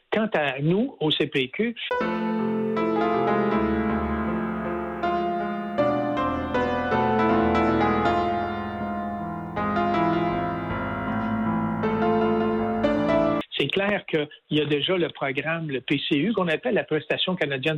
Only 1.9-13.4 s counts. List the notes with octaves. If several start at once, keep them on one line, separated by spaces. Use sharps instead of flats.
B4
F3 A3 A4
C3
F3 E4
G#4
F4
C3
G#3 G#4
D2 E4
D2
F3
F3
G#3 F4
G#3
B2 D4 D5
E1 C4 C5
B2 B3 B4
B2 A3 A4
E4
E2 F4
E4
B2
G#3 G#4
G#2 F4
G#3
G#2
E3
G#1 G#3 G#4
F4
E3 E4
F4
G#1
G#1
A2
E3
G#3 A3 A4
F4
G#3 F4
F4
A1
D4 D5
E3
E4 E5